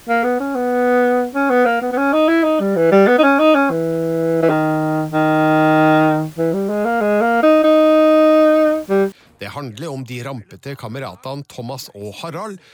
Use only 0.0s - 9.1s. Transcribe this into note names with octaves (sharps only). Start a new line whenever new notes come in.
A#3
B3
C#4
B3
C#4
B3
A#3
B3
B3
C#4
D#4
E4
D#4
G3
E3
G3
B3
D#4
C#4
D#4
C#4
E3
E3
D#3
D#3
E3
G3
G#3
A#3
G#3
A#3
D#4
D#4
G3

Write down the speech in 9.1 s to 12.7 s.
Det handler om de rampete kameratene Thomas og Harald,